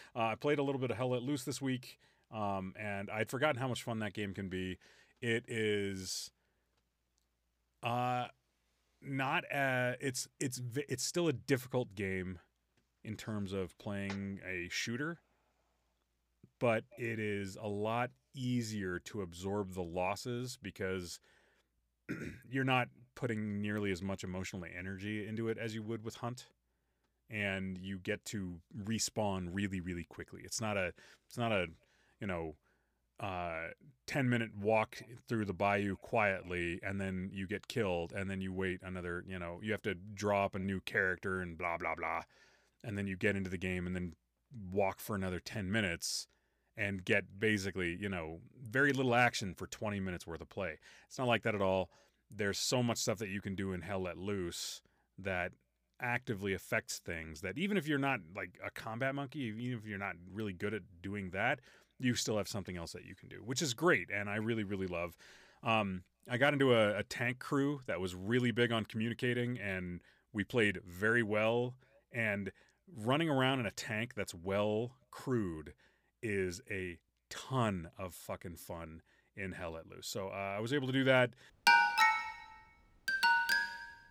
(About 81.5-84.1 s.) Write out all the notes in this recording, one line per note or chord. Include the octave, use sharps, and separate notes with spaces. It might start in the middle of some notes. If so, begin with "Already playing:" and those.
G#5 A#5 F#6 G6 D7
A5 E6 A#6 C#7
G6
A#5 F#6
G6 G#6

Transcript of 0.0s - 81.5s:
Uh, I played a little bit of Hell Let Loose this week, um, and I'd forgotten how much fun that game can be. It is, uh, not a, it's it's it's still a difficult game in terms of playing a shooter, but it is a lot easier to absorb the losses because you're not putting nearly as much emotional energy into it as you would with Hunt and you get to respawn really really quickly. It's not a it's not a you know uh 10 minute walk through the bayou quietly and then you get killed and then you wait another you know you have to draw up a new character and blah blah blah and then you get into the game and then walk for another 10 minutes and get basically you know very little action for 20 minutes worth of play. It's not like that at all there's so much stuff that you can do in hell let loose that actively affects things that even if you're not like a combat monkey even if you're not really good at doing that you still have something else that you can do which is great and i really really love. Um, i got into a, a tank crew that was really big on communicating and we played very well and running around in a tank that's well crewed is a ton of fucking fun in Hell Let Loose. So uh, I was able to do that.